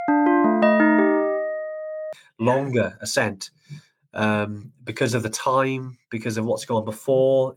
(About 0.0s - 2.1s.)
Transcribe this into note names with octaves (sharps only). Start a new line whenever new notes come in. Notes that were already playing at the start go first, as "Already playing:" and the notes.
Already playing: F5
D4
F4
A3
A3 D#5
D#4
G4